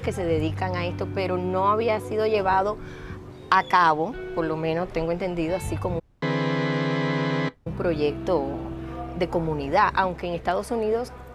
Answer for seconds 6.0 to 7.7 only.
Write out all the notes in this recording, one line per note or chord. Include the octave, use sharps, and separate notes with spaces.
D3 E3 C4 G#4 B4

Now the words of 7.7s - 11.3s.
un proyecto de comunidad, aunque en Estados Unidos